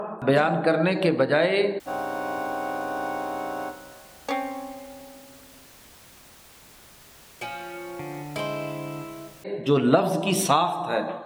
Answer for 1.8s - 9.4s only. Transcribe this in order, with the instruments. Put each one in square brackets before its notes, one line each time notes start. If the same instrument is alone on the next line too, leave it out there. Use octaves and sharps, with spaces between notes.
[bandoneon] G2 C#3 C4 D#4 C#5 F#5
[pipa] C4 C#4
[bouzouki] F3 C#4
[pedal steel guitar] D3
[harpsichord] G#3 [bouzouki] E4 C5